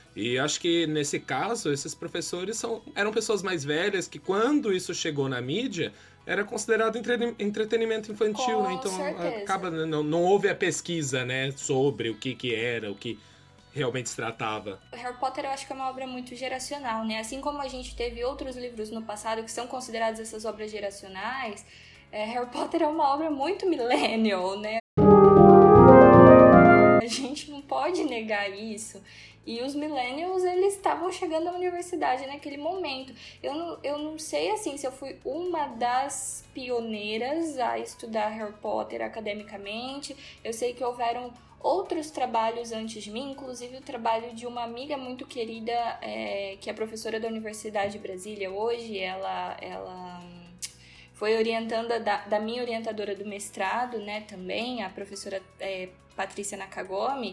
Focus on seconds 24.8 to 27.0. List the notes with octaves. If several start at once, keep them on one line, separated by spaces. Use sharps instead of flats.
D#3 G3 D4 G#4
G4
G4
D#3 G3 D4 F4
G4
G#4
A#2 F3 C4 A#4
C5
D5
A#2 F3 C4 D5
D#5
D5
F3 G#3 D4 F5
F5
D#5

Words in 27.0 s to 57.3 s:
A gente não pode negar isso. E os millennials, eles estavam chegando à universidade naquele momento. Eu não, eu não sei, assim, se eu fui uma das pioneiras a estudar Harry Potter academicamente. Eu sei que houveram outros trabalhos antes de mim, inclusive o trabalho de uma amiga muito querida, é, que é professora da Universidade de Brasília hoje. Ela... ela foi orientanda da, da, minha orientadora do mestrado, né, também, a professora é, Patrícia Nakagami,